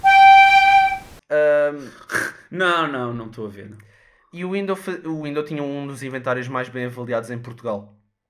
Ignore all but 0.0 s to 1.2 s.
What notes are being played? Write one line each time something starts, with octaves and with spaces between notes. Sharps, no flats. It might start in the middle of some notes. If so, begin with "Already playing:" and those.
G5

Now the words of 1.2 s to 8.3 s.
ah, Não, não, não estou a ver. Não. e o Windows, o Windows tinha um dos inventários mais bem avaliados em Portugal.